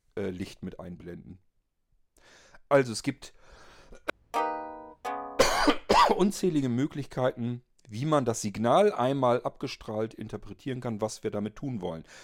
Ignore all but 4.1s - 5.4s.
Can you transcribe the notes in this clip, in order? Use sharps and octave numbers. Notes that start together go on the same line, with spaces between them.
A#3 D#4 G4 B4
C#3 G#3 B3